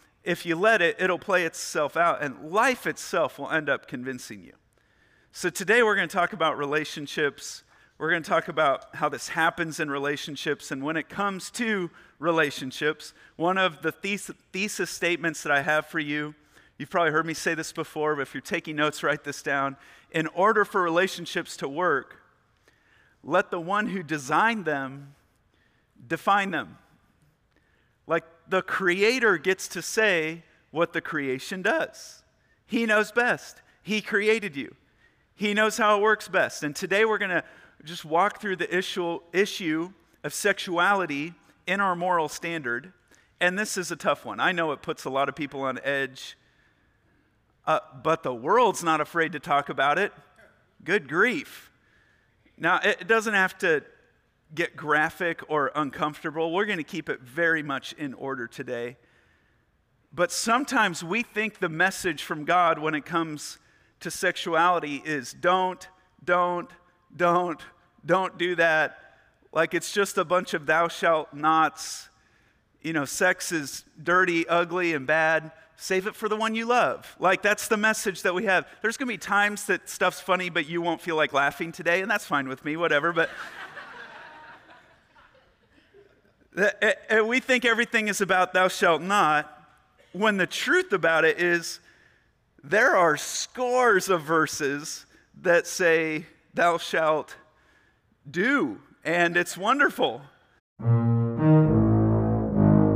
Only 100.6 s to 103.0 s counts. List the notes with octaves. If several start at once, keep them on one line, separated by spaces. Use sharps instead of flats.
A#2
D#3
A1
G#1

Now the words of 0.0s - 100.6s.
if you let it, it'll play itself out, and life itself will end up convincing you. So today we're going to talk about relationships. We're going to talk about how this happens in relationships. And when it comes to relationships, one of the thesis, statements that I have for you, you've probably heard me say this before, but if you're taking notes, write this down. In order for relationships to work, let the one who designed them define them. Like the creator gets to say what the creation does. He knows best. He created you. He knows how it works best. And today we're going to just walk through the issue, issue of sexuality in our moral standard. And this is a tough one. I know it puts a lot of people on edge, uh, but the world's not afraid to talk about it. Good grief. Now, it doesn't have to get graphic or uncomfortable. We're going to keep it very much in order today. But sometimes we think the message from God when it comes to sexuality is don't, don't, don't, don't do that. Like it's just a bunch of thou shalt nots. You know, sex is dirty, ugly, and bad. Save it for the one you love. Like that's the message that we have. There's going to be times that stuff's funny, but you won't feel like laughing today, and that's fine with me, whatever. But. and eh, eh, we think everything is about thou shalt not, when the truth about it is there are scores of verses that say, Thou shalt do, and it's wonderful.